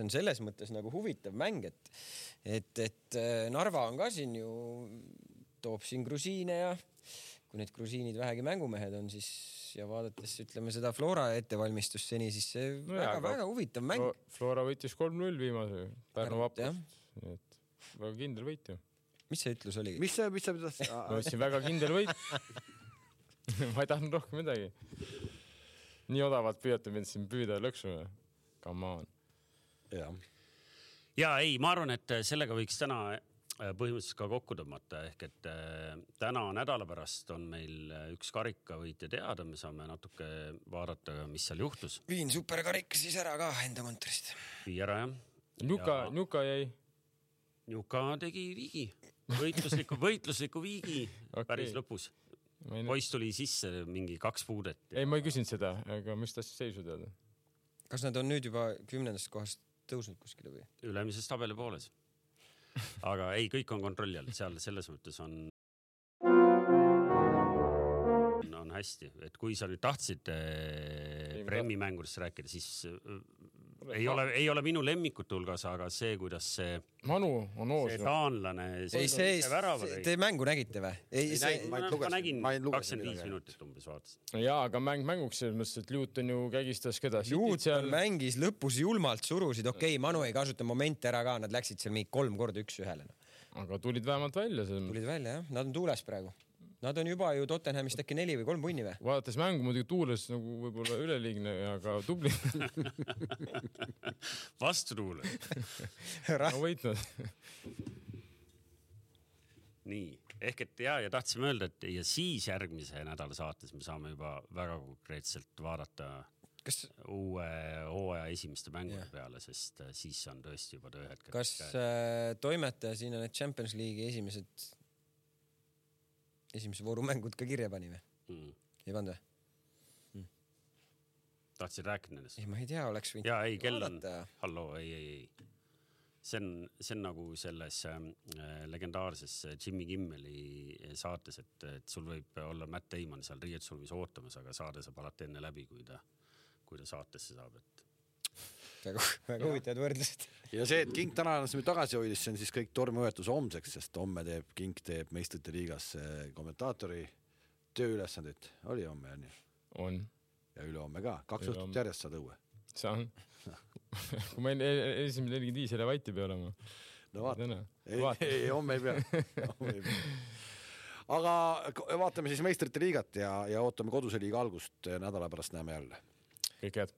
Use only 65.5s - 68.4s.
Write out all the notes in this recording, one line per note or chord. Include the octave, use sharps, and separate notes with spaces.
F#3 B3 C4 F4
C3 F#3 C4 F4
A1 F#2 B2 D#3 G#3 F#4
D2
A#3